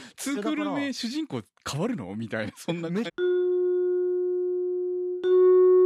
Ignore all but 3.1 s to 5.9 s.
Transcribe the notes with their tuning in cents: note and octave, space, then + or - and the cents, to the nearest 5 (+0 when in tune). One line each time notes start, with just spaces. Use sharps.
F#4 -45
F#4 -15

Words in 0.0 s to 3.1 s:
ツークールだから目主人公変わるの？みたいな、そんな感じ。